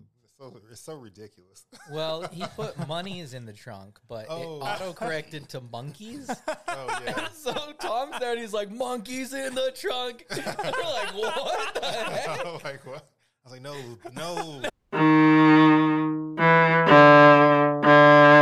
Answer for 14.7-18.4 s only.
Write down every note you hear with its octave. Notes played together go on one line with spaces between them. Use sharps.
D#3
E3
D3
D3